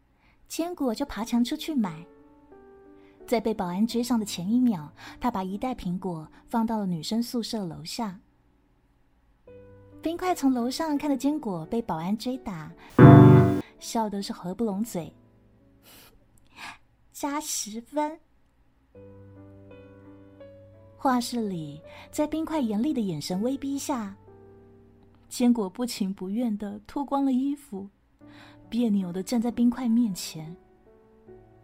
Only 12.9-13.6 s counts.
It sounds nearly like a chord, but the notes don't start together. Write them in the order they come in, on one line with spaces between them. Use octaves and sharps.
B2 D3 G2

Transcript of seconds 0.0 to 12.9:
坚果就爬墙出去买。在被保安追上的前一秒，他把一袋苹果放到了女生宿舍楼下。冰块从楼上看着坚果被保安追打，